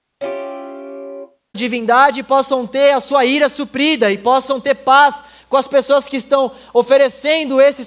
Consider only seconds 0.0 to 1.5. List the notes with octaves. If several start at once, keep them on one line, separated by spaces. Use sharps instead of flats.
C#4 E4 F4 G4